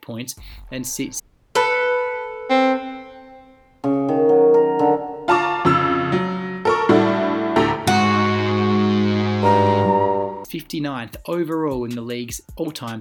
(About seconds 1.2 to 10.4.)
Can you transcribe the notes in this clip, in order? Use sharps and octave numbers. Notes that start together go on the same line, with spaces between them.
A4 B4
C4
C#3
D#3
F#3
A#4
D3
F4 F5 A5 A#5 C#6 D6
F2 C#3 E6
F#3
A4 A#4 C#6
A2 G3 A3 D4 E4 F#4
D2 A2 G4 A4 A#5
G#2 D#4 F#4
G2 A#5